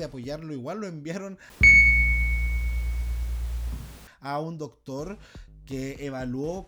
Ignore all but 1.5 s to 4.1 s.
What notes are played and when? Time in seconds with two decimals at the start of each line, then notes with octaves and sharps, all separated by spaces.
1.61 A#1 C#7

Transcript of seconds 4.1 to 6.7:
a un doctor que evaluó